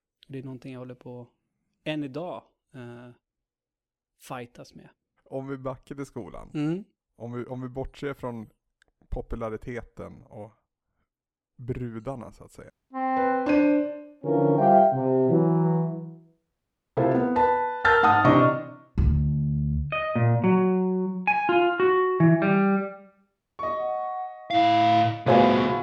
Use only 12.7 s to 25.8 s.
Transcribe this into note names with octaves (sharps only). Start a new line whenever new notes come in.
C4
B4
D4 C5 D#7
D3 E3 F3 C#4 F4 A#4
G3 F4 G4 C5 E5 G5
C3
E3 F#3
C3 E4 F4 A4 C5
B3
B4 A5
A#4 A5 E6 F6 G6 A6
G#2 F#5 A5 D#6 F6
C3 E3 D4 D#5 C#6
D2
D#5
A#2
F#3
G#5
F4
F#4
E3
G3
D#5 C#6
F#5
A2 E4 F5
C2 A2 B3 F4 F#4 G#4 B4 C5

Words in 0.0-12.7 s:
Det är någonting jag håller på, än idag, eh, fightas med om vi backar till skolan. Mm. Om, vi, om vi bortser från populariteten och brudarna så att säga.